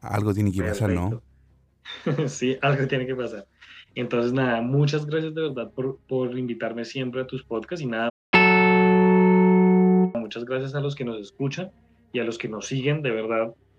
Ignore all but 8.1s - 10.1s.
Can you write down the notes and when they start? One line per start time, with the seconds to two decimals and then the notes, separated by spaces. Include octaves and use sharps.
8.34 F#3 A4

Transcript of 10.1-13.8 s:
muchas gracias a los que nos escuchan y a los que nos siguen, de verdad.